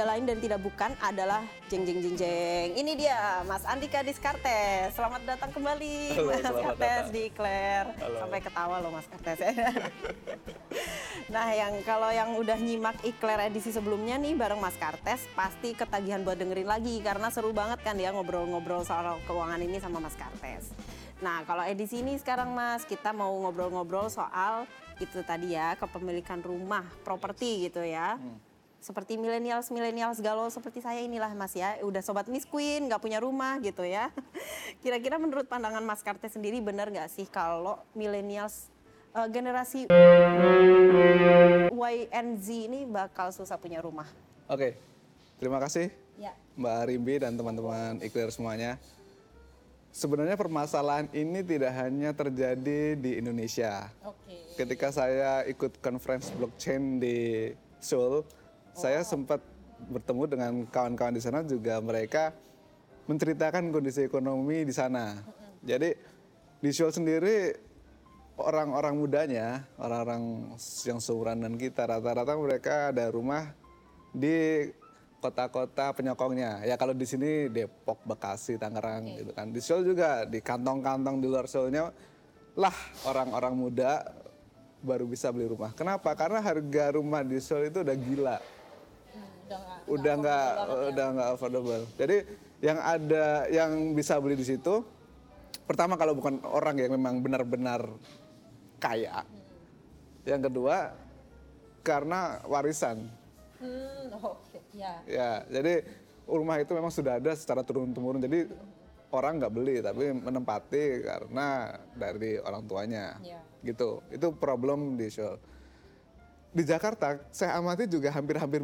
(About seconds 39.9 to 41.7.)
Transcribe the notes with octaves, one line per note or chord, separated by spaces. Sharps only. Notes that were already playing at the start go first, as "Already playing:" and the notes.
Already playing: F3
F#3
F3